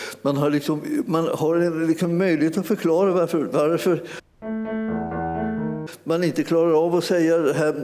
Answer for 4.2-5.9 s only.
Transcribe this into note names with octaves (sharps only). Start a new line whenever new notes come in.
A3
A3
E2
E2
A3
D#3